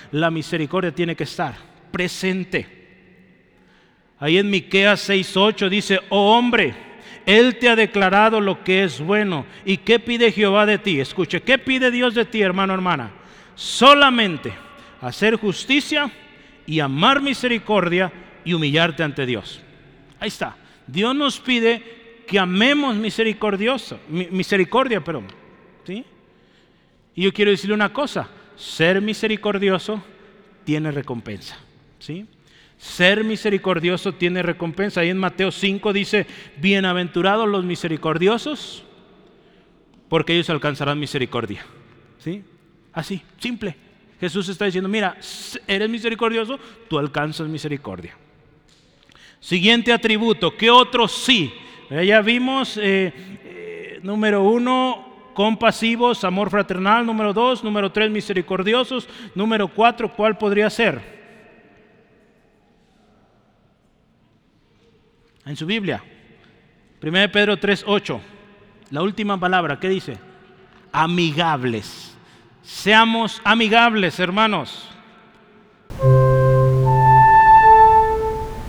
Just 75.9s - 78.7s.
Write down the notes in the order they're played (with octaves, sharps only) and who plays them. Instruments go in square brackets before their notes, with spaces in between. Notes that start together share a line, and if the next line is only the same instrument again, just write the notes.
[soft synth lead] C3 [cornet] C5
[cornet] A5
[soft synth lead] A4